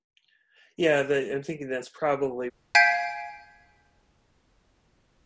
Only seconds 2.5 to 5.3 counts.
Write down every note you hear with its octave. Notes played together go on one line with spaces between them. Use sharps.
F5 G#5 G6 G#6 B6 D7